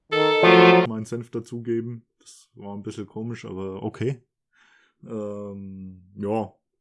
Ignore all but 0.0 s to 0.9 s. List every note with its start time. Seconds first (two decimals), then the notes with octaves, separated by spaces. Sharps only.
0.12 D#3 A4
0.43 F3 F#3 A3 F4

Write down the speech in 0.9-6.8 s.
meinen Senf dazugeben. Das war ein bisschen komisch, aber okay. Ähm, ja,